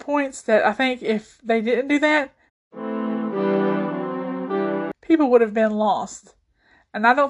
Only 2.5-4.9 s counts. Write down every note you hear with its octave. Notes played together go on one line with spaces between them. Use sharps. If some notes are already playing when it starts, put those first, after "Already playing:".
E3 A3 C4
E3 G3 B3 D4 G4
F#3 C4
E3 G3 D4 G4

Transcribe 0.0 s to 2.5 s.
points that I think if they didn't do that,